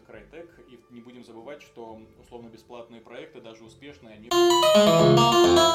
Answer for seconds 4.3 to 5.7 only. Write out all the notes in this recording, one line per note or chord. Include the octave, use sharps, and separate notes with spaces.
F4
B5
D#5
G#3
E3
C#2
A#3
F4
F2
E4